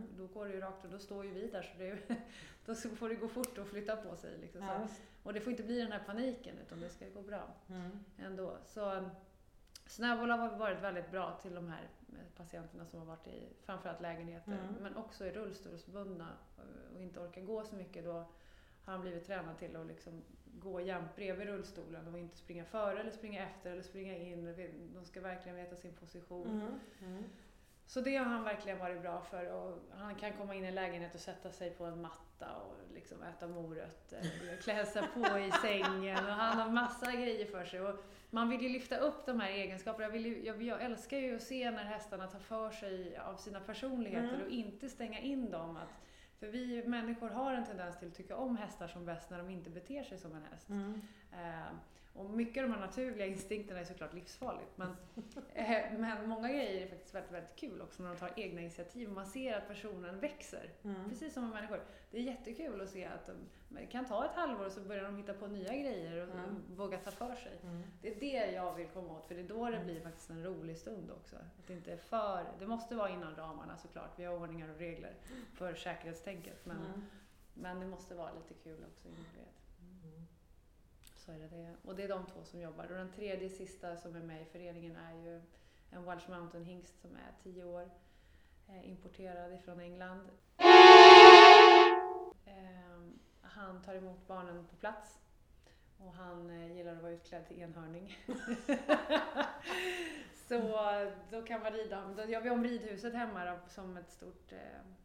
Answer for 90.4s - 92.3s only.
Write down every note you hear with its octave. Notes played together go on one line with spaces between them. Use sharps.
F4 F#4 G#4 A4